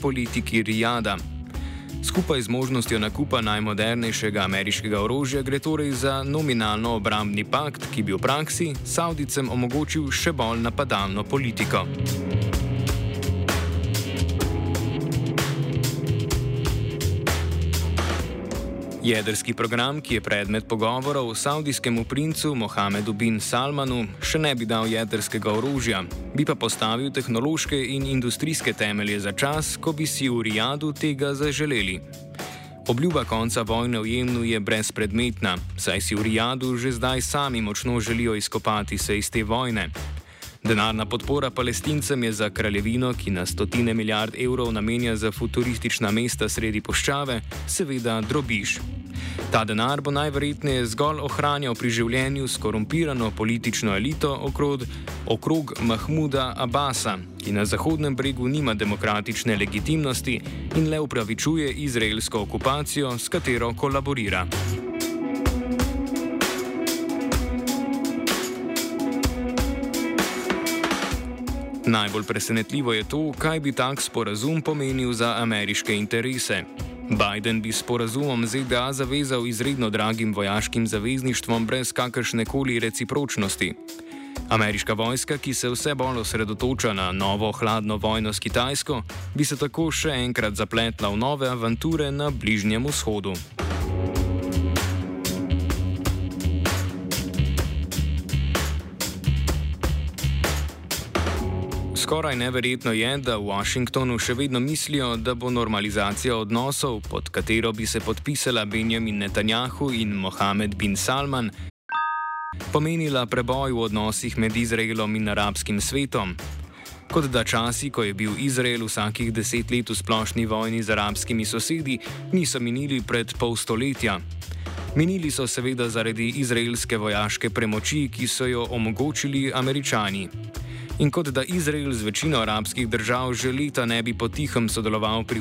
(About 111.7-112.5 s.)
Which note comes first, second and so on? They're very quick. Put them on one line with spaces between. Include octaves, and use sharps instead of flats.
G6 A#5 D#6 G#6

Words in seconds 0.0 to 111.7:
politiki Rijada. Skupaj z možnostjo nakupa najmodernejšega ameriškega orožja gre torej za nominalno obrambni pakt, ki bi v praksi Saudicem omogočil še bolj napadalno politiko. Jedrski program, ki je predmet pogovorov saudijskemu princu Mohamedu bin Salmanu, še ne bi dal jedrskega orožja, bi pa postavil tehnološke in industrijske temelje za čas, ko bi si v Rijadu tega zaželeli. Obljuba konca vojne v Jemnu je brezpredmetna, saj si v Rijadu že zdaj sami močno želijo izkopati se iz te vojne. Denarna podpora palestincem je za kraljevino, ki na stotine milijard evrov namenja za futuristična mesta sredi poščave, seveda drobiš. Ta denar bo najverjetneje zgolj ohranjal pri življenju skorumpirano politično elito okrog, okrog Mahmuda Abasa, ki na Zahodnem bregu nima demokratične legitimnosti in le upravičuje izraelsko okupacijo, s katero kolaborira. Najbolj presenetljivo je to, kaj bi tak sporazum pomenil za ameriške interese. Biden bi sporazumom ZDA zavezal izredno dragim vojaškim zavezništvom brez kakršne koli recipročnosti. Ameriška vojska, ki se vse bolj osredotoča na novo hladno vojno s Kitajsko, bi se tako še enkrat zapletla v nove avanture na Bližnjem vzhodu. Skoraj neverjetno je, da v Washingtonu še vedno mislijo, da bo normalizacija odnosov, pod katero bi se podpisala Benjamin Netanjahu in Mohamed bin Salman,